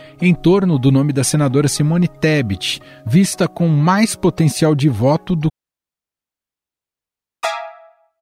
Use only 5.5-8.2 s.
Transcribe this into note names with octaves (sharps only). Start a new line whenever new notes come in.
E5 F5 G#5 A#5 D6 D#6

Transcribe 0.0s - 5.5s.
em torno do nome da senadora Simone Tebet, vista com mais potencial de voto do